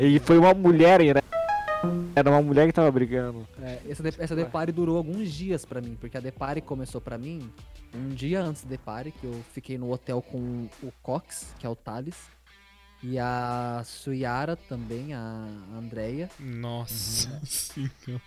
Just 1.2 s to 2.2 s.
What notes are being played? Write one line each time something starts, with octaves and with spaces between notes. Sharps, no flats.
E5
G#5
D#5
F3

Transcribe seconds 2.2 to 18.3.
Era uma mulher que tava brigando. É, essa, de, essa Depare durou alguns dias pra mim, porque a Depare começou pra mim um dia antes da Depare, que eu fiquei no hotel com o Cox, que é o Thales, e a Suyara também, a Andrea. Nossa senhora.